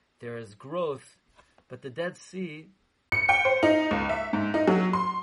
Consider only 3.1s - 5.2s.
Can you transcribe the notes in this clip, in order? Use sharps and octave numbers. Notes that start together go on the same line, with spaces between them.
C#7
G5
C5
D#4
C#2
E5
G#2
D#4
F#3
C6